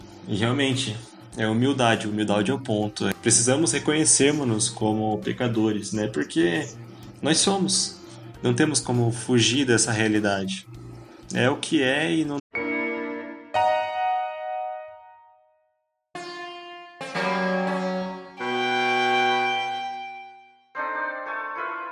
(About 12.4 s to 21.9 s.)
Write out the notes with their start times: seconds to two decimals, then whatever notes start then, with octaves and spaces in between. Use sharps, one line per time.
12.55 A#3 D4 E4 A#4 C#7
13.54 D#5 F#5 A#5
16.15 F4
17.01 C4
17.15 F#3 G3 A#3 C#4
17.67 C#4
18.40 B2 G5
20.75 C4 D4 D#4 A4
20.95 D5
21.26 A3 A4 G#5 D6
21.55 E4 F4 B4 E5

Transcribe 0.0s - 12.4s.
e realmente, é humildade, humildade é o ponto. Precisamos reconhecermos-nos como pecadores, né? Porque nós somos. Não temos como fugir dessa realidade. É o que é e não